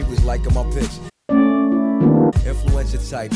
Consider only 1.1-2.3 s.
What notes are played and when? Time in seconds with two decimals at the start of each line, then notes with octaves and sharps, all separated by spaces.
1.29 A3 C#4 D5
1.72 E4
2.00 D#3 F3 G3 A#3 B3 D4